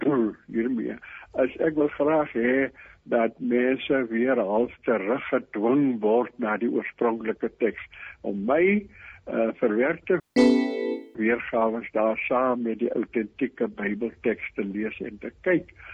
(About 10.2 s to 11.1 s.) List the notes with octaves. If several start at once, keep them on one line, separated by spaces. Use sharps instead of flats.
B3 C#4 E4 G4 A4 B4